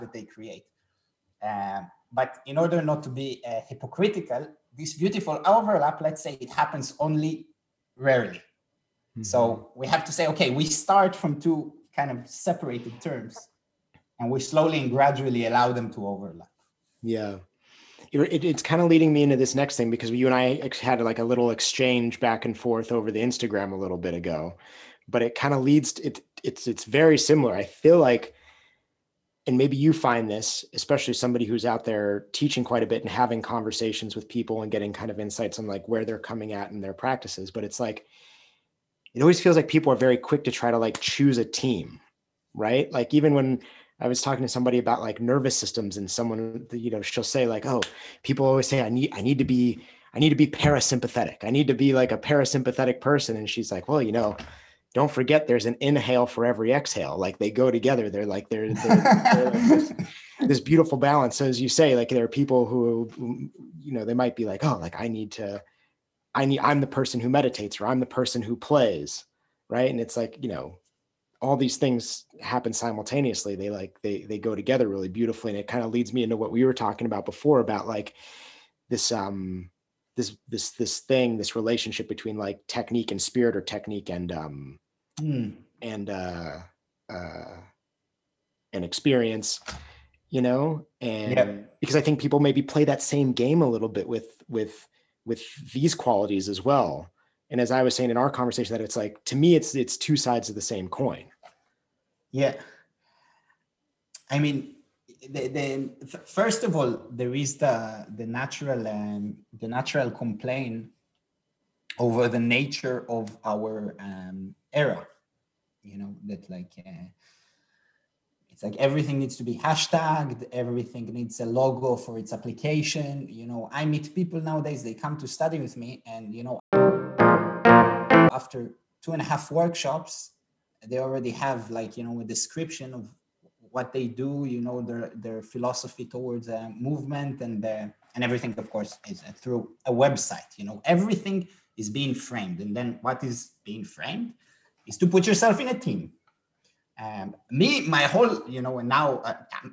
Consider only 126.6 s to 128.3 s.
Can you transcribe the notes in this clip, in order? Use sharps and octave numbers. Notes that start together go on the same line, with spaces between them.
C3 D#3 G3
A#2 F3 G#3 C4
A#2 F3 A#3
E3 A3 C4